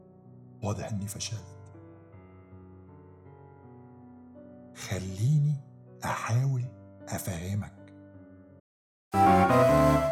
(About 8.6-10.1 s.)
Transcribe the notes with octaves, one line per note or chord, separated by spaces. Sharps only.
G2 E4 G5
F#2 C#4 F4
B2 C4 D#5 E5
D2 C4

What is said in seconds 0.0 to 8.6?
واضح إني فشلت. خليني أحاول أفهمك.